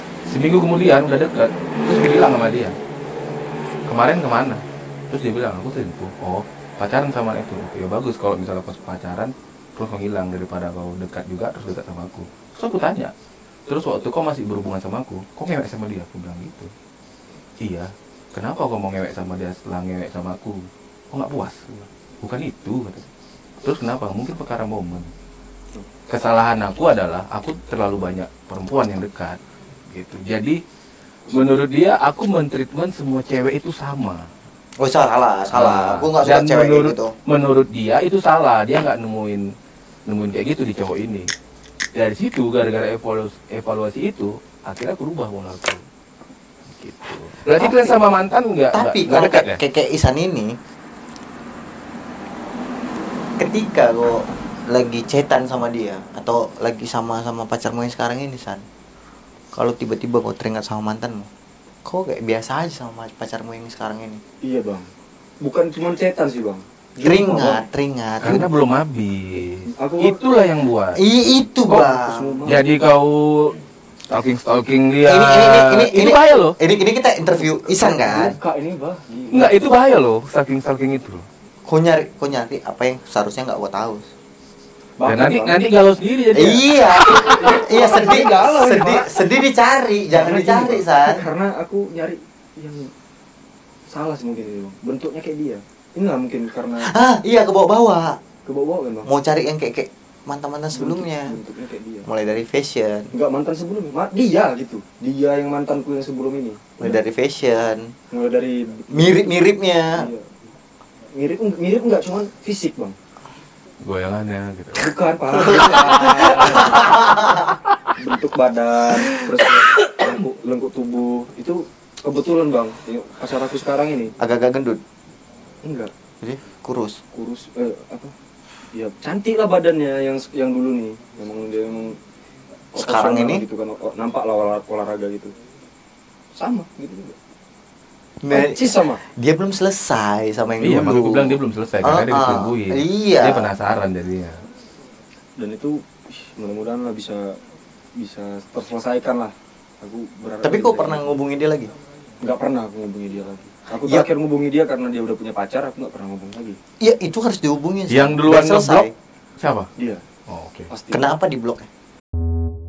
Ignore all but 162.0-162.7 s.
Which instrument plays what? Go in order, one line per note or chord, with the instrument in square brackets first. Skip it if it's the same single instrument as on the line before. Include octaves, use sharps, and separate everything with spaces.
[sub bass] E2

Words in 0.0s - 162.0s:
Seminggu kemudian udah dekat terus bilang sama dia. Kemarin ke mana? Terus dia bilang aku selingkuh. Oh pacaran sama anak itu. Ya bagus kalau misalnya pas pacaran terus menghilang daripada kau dekat juga terus dekat sama aku. Terus aku tanya terus waktu kau masih berhubungan sama aku kau ngewek sama dia? Aku bilang gitu. Iya. Kenapa kau mau ngewek sama dia setelah ngewek sama aku? Kok nggak puas. Bukan itu terus kenapa? Mungkin perkara momen. Kesalahan aku adalah aku terlalu banyak perempuan yang dekat gitu. Jadi menurut dia aku mentreatment semua cewek itu sama. Oh salah, salah. Aku nggak suka cewek menurut, gitu. menurut dia itu salah. Dia nggak nemuin nemuin kayak gitu di cowok ini. Dari situ gara-gara evaluasi, evaluasi itu akhirnya aku rubah pola aku. Gitu. Berarti Tapi- kalian sama mantan nggak Tapi nggak- dekat kayak, ya? kayak, kayak Isan ini, ketika kok lagi cetan sama dia atau lagi sama sama pacarmu yang sekarang ini San, kalau tiba-tiba kau teringat sama mantanmu, kau kayak biasa aja sama pacarmu yang sekarang ini. iya bang. Bukan cuma cetan sih bang Teringat, Bang. teringat. karena belum habis Aku- itulah yang buat I, itu Kok bang. jadi kau stalking stalking dia Ini ini ini ini ini bahaya loh Ini ini kita interview Isan kan. Buka ini bang Gila. Enggak, itu bahaya loh, stalking stalking itu. loh. Kau nyari, kau nyari apa yang seharusnya nggak kau tahu. Dan Bahkan, nanti Bang. nanti galau sendiri jadi. Iya, iya sedih, galau sedih, sedih dicari, jangan Karena dicari gini, San. karena aku nyari yang salah sih mungkin itu bang bentuknya kayak dia ini nggak mungkin karena Ah, iya ke bawah-bawah. ke bawah kan bang Mau cari yang kayak kayak mantan-mantan sebelumnya. bentuknya kayak dia Mulai dari fashion, Enggak mantan sebelumnya, Ma- dia gitu. Dia yang mantanku yang sebelum ini. mulai dari fashion, mulai dari mirip-miripnya. Iya. mirip mirip enggak cuman fisik, Bang. Goyangannya gitu. Bukan, Pak. Bentuk badan, terus lengkuk, lengkuk tubuh itu kebetulan, Bang. Pacar aku sekarang ini Agak-agak gendut. Enggak Jadi kurus. kurus eh apa? Ya cantik lah badannya yang yang dulu nih. Memang dia memang Sekarang ini? gitu kan nampak lah olah- olahraga gitu. Sama gitu juga. Nah, Persis sama. dia belum selesai sama yang Iya, dulu. aku bilang dia belum selesai karena dia Ah, ah. diselingkuhin. Iya. Dia penasaran jadinya. dan itu ih, mudah-mudahan lah bisa bisa terselesaikan lah aku berharap Tapi kok pernah ngubungin dia lagi? nggak pernah aku ngubungi dia lagi aku Ya. terakhir ngubungi dia karena dia udah punya pacar aku nggak pernah ngubung lagi Iya, itu harus dihubungin. Yang duluan selesai. ngeblok siapa? dia Oh, oke. pasti Kenapa di blok?